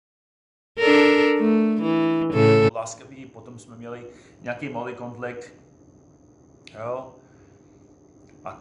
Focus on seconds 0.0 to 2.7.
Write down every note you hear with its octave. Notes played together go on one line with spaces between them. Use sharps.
D4 A4 A#4
A3
E3
A2 C#3 A4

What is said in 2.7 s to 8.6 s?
láskavý, potom jsme měli nějaký malý konflikt. Jo. A